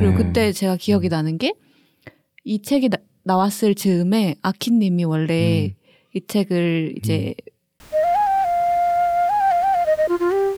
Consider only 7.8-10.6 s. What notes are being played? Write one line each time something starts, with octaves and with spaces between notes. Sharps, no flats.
D#5
F5
G#5
G5
F5
G#5
G5
F5
G5
F5
D#5
D#5
F4
F4
G4